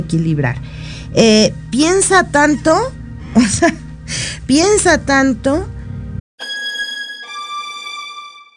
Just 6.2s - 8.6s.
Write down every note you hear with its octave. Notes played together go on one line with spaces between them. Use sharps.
G#6
D6